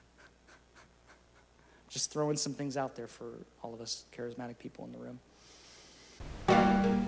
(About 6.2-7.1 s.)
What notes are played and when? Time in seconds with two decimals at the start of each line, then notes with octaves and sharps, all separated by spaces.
6.48 E3 G3 A#3 F#4 D5 F5
6.84 A#3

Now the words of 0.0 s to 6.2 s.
Just throwing some things out there for all of us charismatic people in the room.